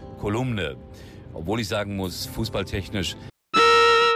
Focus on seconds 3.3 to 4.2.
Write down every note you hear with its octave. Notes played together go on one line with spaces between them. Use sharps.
A#4 E6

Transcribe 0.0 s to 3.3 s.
Kolumne. Obwohl ich sagen muss, fußballtechnisch